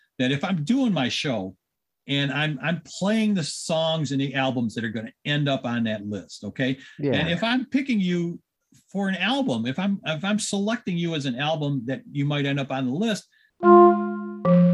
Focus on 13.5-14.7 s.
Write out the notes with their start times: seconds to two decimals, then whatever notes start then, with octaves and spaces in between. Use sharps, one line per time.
13.63 G#3 F4
14.45 F3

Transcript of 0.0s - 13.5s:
that if I'm doing my show and I'm I'm playing the songs and the albums that are going to end up on that list, okay? And if I'm picking you for an album, if I'm if I'm selecting you as an album that you might end up on the list,